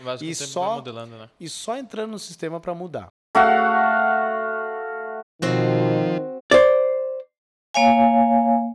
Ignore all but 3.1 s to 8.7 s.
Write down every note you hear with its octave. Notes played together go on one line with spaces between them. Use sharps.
A3 F#4 F5 F#5
B2 D#3 F3 C4 F#4
C5 D5
A#3 C#5 F5 G#5